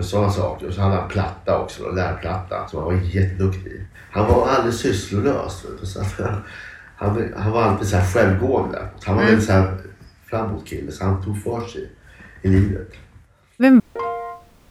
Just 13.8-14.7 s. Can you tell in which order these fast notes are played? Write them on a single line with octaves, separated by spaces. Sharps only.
A#4 C6 F5